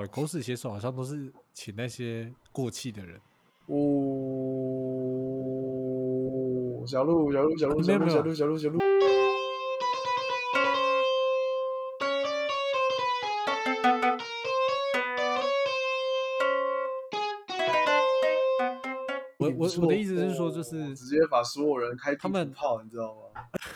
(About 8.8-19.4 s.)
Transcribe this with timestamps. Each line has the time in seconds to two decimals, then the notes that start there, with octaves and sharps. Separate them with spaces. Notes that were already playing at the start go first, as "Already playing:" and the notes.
Already playing: G4
9.02 C#5
9.08 C5
9.81 B4
9.94 C5
10.05 B4
10.18 C5
10.30 B4
10.54 C#4 C5
10.65 B4
10.75 C5
12.01 C#4 C#5
12.25 D5
12.50 C#5
12.74 C5
12.90 C5
12.99 B4
13.23 G#4
13.47 C#4 A4
13.66 C4
13.84 B3
14.02 B3
14.20 A#4
14.45 C5
14.69 C#5
14.94 B3
15.19 D5
15.37 C5
15.42 C#5
15.66 C5
16.40 C#4
17.13 G#4
17.50 F#4
17.59 E4
17.68 B4
17.73 D#4
17.87 D4 C5
18.22 D#4
18.59 B3
18.84 C4
19.08 C#4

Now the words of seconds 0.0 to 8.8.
狗屎写手好像都是请那些过气的人。哦，小鹿，小鹿，小鹿，小鹿，小鹿，小鹿，小鹿。